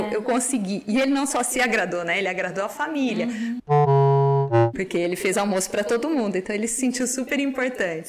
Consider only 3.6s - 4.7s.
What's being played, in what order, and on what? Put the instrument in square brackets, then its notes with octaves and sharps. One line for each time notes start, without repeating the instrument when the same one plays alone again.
[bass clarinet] D3
C#3
A#2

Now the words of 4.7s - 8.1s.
porque ele fez almoço para todo mundo, então ele se sentiu super importante.